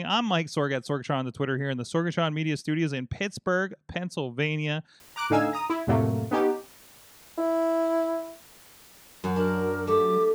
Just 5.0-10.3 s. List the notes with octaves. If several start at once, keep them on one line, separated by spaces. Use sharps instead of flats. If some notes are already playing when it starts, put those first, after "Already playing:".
A#5 D6 F#6 D7
A2 D3 D#4 F5 G#5 E6
A#5 D#6
E4
F2 A2 C3 F#3 A3 A#3
B3 C#4 D#4 G4
E4
F#2 F#3
D4 A#4
A3 G4 D6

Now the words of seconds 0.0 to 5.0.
I'm Mike Sorg at Sorgatron on the Twitter here in the Sorgatron Media Studios in Pittsburgh, Pennsylvania.